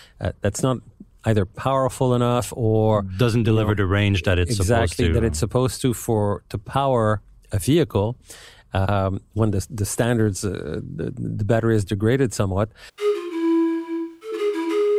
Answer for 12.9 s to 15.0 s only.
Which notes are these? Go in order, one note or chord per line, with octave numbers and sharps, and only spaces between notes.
G#4
F4
E4
A4
F4
G#4
E4
G#4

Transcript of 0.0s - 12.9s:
uh, that's not either powerful enough or doesn't deliver you know, the range that it's exactly supposed that it's supposed to for to power a vehicle. Um, when the the standards uh, the, the battery is degraded somewhat,